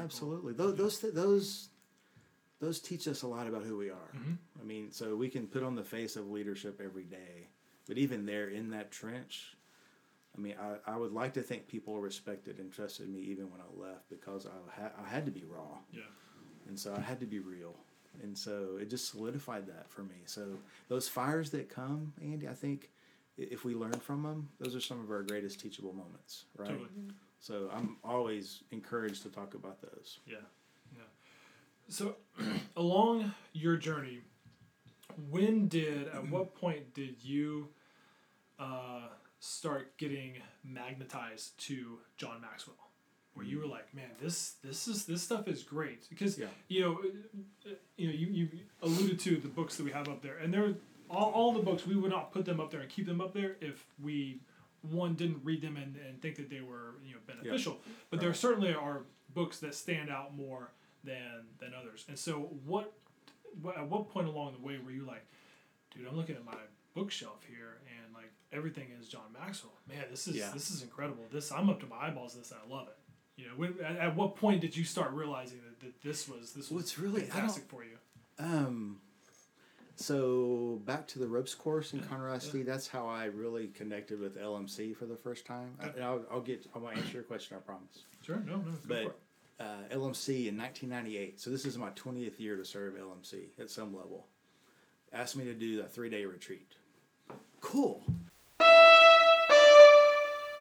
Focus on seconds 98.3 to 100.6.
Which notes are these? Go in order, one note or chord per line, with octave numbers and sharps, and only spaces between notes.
E5
D5